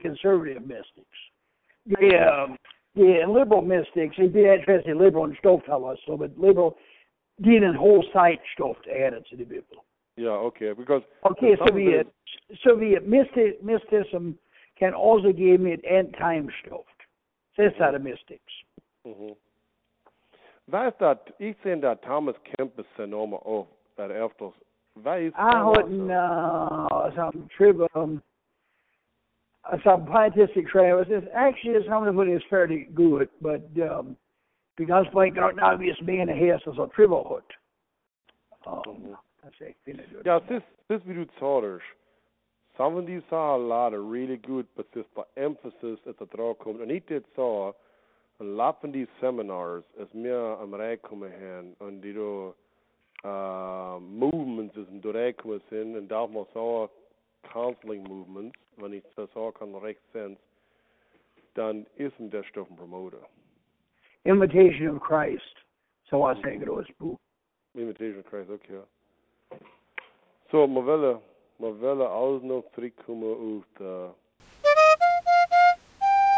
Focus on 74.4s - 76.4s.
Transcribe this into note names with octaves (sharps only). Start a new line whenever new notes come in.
D5
D#5
F5
F5
F5
G5